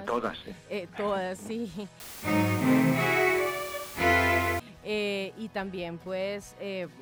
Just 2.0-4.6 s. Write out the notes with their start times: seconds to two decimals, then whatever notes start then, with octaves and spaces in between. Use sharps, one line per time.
2.24 G#2 F#3 D#4
2.59 C3 D#3 E3 A3 C4
2.95 E4 F#4 G#4 E5
3.37 D5
3.96 F2 F4 G4 A4 B4 E5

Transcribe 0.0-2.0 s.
todas, sí. Eh, todas, sí.